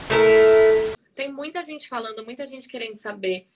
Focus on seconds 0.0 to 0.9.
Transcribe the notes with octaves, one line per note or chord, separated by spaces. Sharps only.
A3 E4 A#4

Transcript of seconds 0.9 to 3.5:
Tem muita gente falando, muita gente querendo saber.